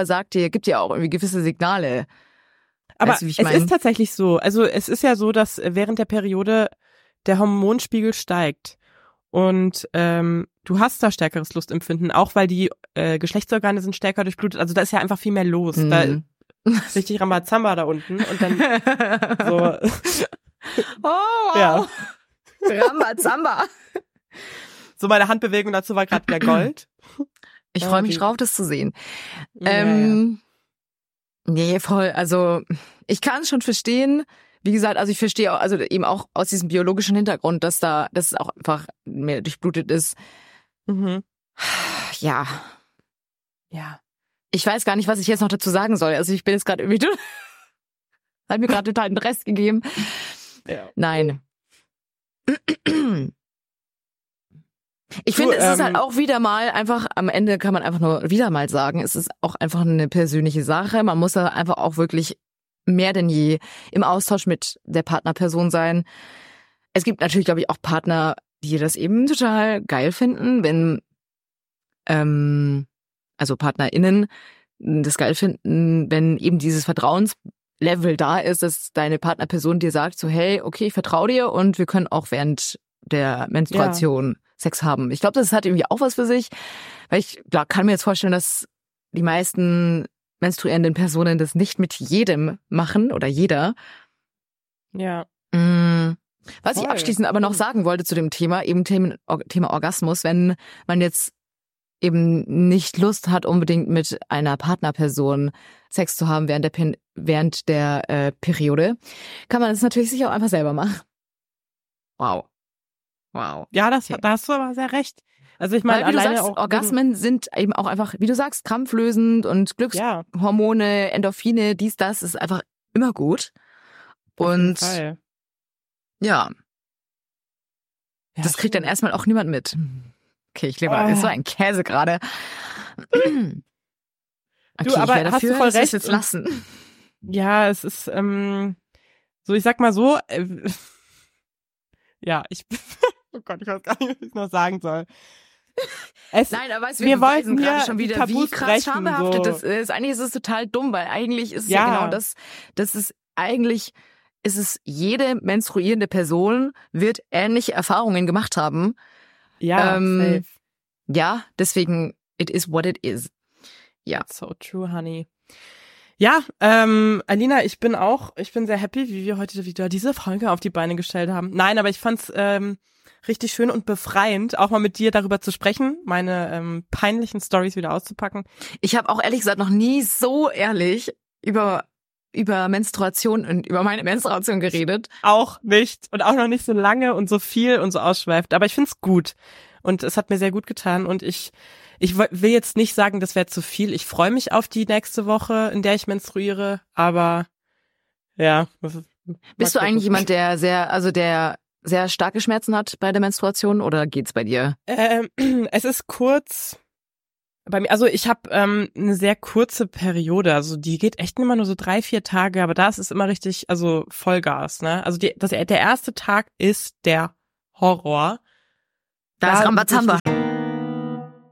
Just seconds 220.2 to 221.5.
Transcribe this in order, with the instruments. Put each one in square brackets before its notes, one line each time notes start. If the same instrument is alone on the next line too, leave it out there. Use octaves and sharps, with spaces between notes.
[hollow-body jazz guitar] D#3 A#3 B3